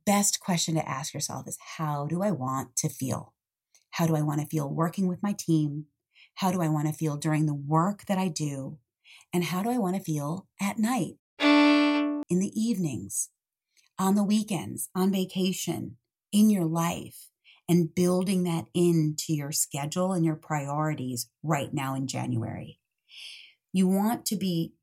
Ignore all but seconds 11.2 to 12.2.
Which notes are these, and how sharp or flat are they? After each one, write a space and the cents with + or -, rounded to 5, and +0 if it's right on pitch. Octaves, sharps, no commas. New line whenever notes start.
A3 +10 D4 +0